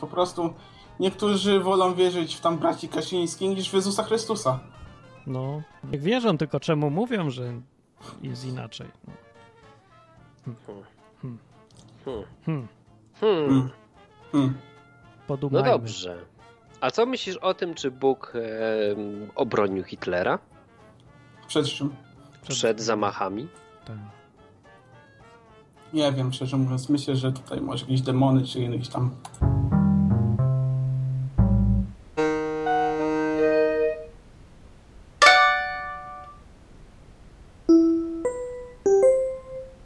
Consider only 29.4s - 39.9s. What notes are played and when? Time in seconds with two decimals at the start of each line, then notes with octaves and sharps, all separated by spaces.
29.41 B1 F#2 A2 C#3
29.71 F2 D#3 G3
30.10 F#2 A#2 G#3
30.39 C3
31.38 A#1 A2 F#3 G3
32.18 D#3
32.66 F#5
32.99 D#4
33.39 A#4 D#5
35.22 D5 F#5
37.69 E4
38.25 B4
38.86 G4
39.03 C5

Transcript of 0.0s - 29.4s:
Po prostu niektórzy wolą wierzyć w tam braci Kasińskich niż w Jezusa Chrystusa. No, jak wierzą, tylko czemu mówią, że jest inaczej. No. Hmm. Hmm, Hmm. Hmm. Hmm. No podumajmy. dobrze. A co myślisz o tym, czy Bóg em, obronił Hitlera Przed czym? przed zamachami? Tak. Nie wiem, szczerze mówiąc, myślę, że tutaj może jakieś demony, czy jakaś tam